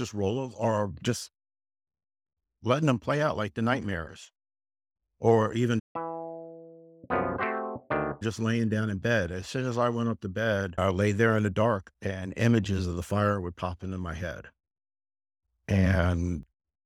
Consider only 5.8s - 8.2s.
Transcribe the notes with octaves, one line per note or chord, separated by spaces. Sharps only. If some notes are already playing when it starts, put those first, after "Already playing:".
E3 E5
C2 F#2 F3 B3
A3 C4 F#4 G4 C5
D2 D#3 D4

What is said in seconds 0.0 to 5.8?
just roll or just letting them play out like the nightmares or even